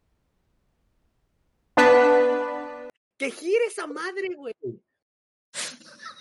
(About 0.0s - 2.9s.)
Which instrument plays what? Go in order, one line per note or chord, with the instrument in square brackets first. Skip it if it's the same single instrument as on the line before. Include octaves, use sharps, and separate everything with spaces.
[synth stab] B3 D4 B4